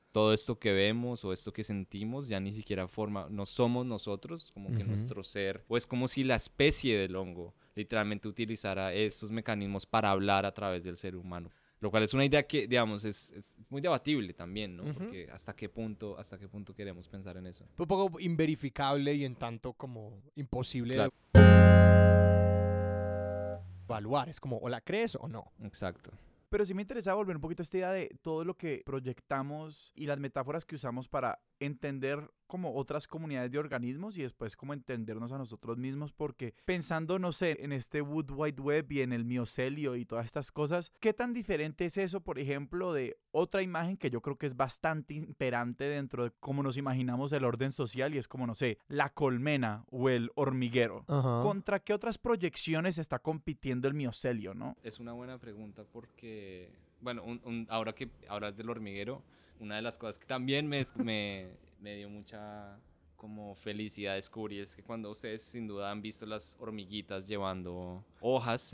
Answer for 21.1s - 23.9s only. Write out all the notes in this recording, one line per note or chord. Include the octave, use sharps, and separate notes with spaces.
F#2 F3 G#3 C4